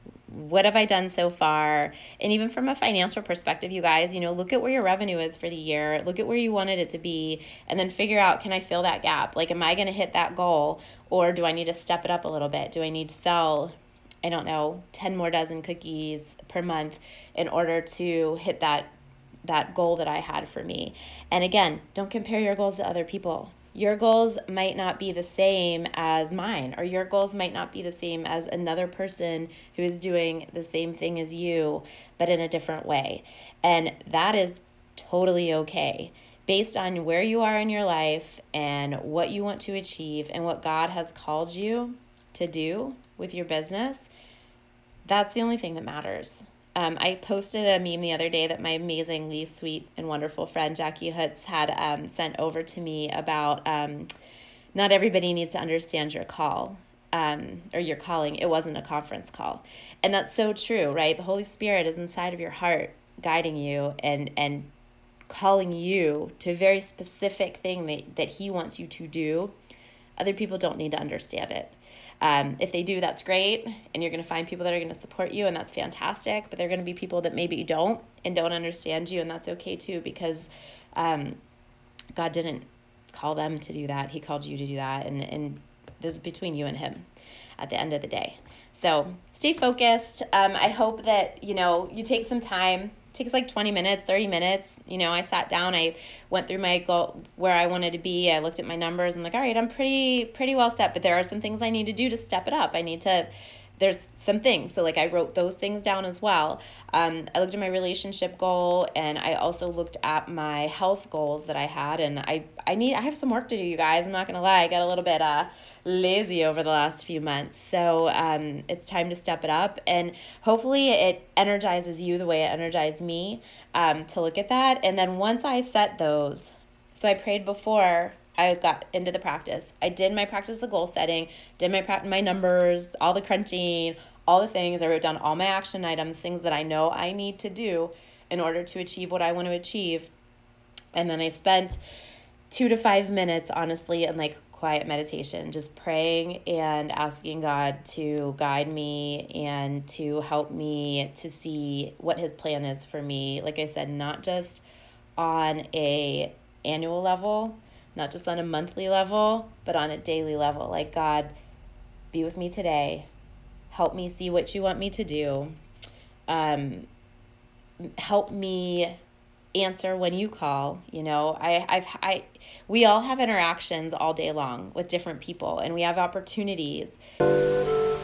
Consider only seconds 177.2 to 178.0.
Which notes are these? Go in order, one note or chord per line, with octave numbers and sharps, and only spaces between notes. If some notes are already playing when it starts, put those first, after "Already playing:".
Already playing: D3 G3 D4 F4 B4
A4